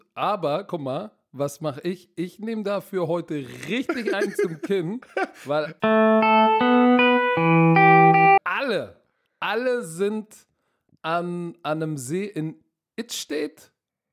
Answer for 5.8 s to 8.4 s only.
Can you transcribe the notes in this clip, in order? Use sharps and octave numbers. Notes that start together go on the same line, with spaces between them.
A3
A4
B3
B4
E3
G4
G4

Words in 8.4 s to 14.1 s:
alle, alle sind an, an einem See in Ittstedt,